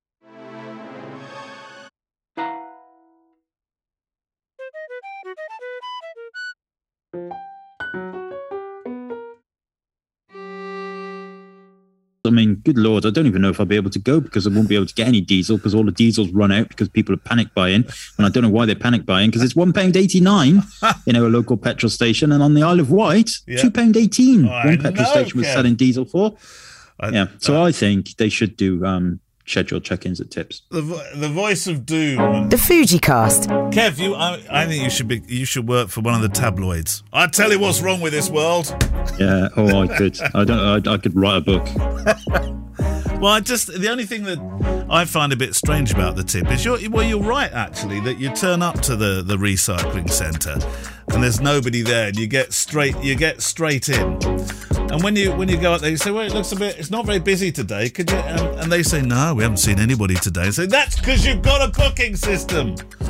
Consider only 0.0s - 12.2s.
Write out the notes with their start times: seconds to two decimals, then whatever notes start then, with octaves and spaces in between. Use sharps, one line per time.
0.20 C3 A3 E4
0.70 A#2 C#3 G#3 C4
1.09 C#5 A5 C#6 D#6 G6 G#6
1.43 F#6
2.37 E4 B4 F5 F#5 A#5
4.59 C5
4.74 D#5
4.89 B4
5.03 G5
5.24 F#4
5.37 D#5
5.49 A5
5.60 B4
5.82 B5
6.02 E5
6.16 A#4
6.34 F#6
7.13 F3
7.31 G5
7.80 F#6
7.94 F#3
8.13 F#4
8.31 C#5
8.51 G4
8.86 B3
9.10 A#4
10.31 F#3 G4